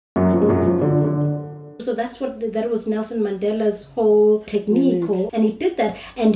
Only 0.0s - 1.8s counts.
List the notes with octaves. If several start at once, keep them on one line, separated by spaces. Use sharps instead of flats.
F#2 F#3
F3
G#3
F#2 F#3
F3
D3
D3